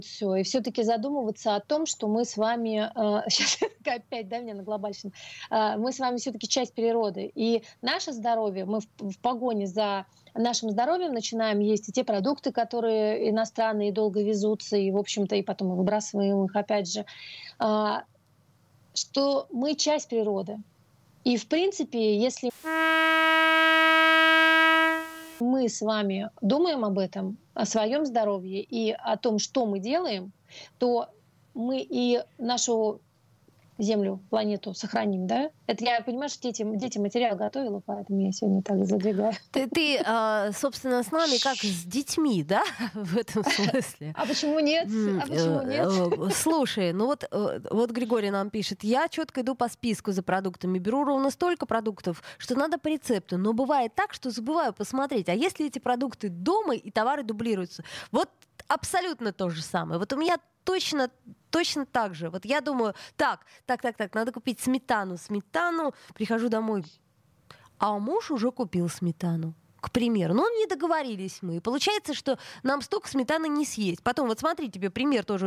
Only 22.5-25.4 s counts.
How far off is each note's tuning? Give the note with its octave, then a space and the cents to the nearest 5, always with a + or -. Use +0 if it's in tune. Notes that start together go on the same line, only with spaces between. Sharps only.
E4 -45